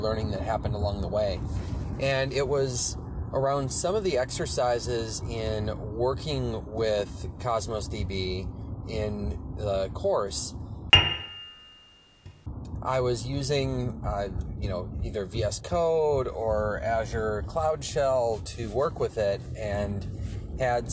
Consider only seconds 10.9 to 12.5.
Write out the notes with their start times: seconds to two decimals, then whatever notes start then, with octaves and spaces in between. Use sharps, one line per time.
10.93 F7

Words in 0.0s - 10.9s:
learning that happened along the way. And it was around some of the exercises in working with Cosmos DB in the course.